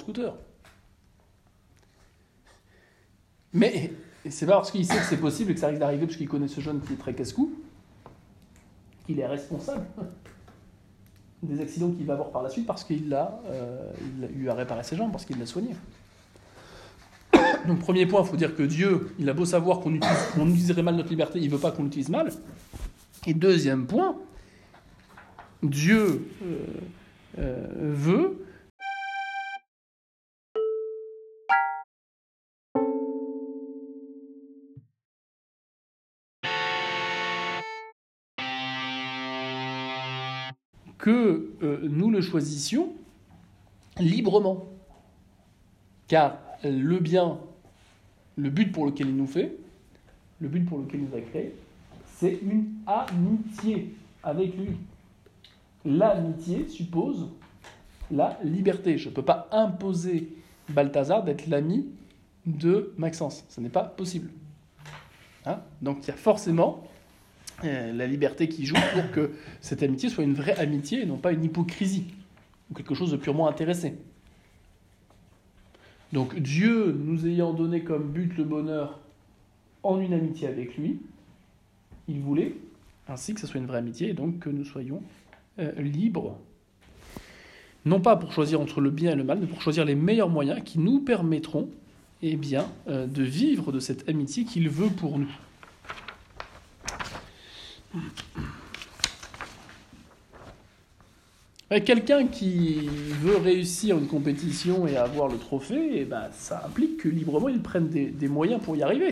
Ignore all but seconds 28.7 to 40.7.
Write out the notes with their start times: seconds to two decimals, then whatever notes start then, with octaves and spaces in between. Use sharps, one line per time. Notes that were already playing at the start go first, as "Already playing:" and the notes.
28.81 G5
30.56 A4
31.49 G5 A#5 F6 G#6 B6
32.75 C4 C#4 A4
36.45 F3 F#4 A4
38.39 C3 G4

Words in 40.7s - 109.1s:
que euh, nous le choisissions librement. Car le bien, le but pour lequel il nous fait, le but pour lequel il nous a créé, c'est une amitié avec lui. L'amitié suppose la liberté. Je ne peux pas imposer Balthazar d'être l'ami de Maxence. Ce n'est pas possible. Hein? Donc il y a forcément la liberté qui joue pour que cette amitié soit une vraie amitié et non pas une hypocrisie ou quelque chose de purement intéressé. Donc Dieu nous ayant donné comme but le bonheur en une amitié avec lui, il voulait ainsi que ce soit une vraie amitié et donc que nous soyons euh, libres. Non pas pour choisir entre le bien et le mal, mais pour choisir les meilleurs moyens qui nous permettront eh euh, de vivre de cette amitié qu'il veut pour nous. Quelqu'un qui veut réussir une compétition et avoir le trophée, eh ben, ça implique que librement il prenne des, moyens pour y arriver.